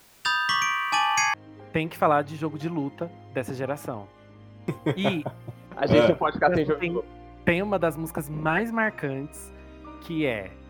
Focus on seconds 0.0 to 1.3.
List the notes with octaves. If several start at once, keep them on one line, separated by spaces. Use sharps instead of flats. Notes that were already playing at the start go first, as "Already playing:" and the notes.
B5 D#6 G6 A6 F7
C#6 D6 B6 F#7
D7
G#5 A5 D6 A6 D#7 F#7
G#6 C7 C#7 D#7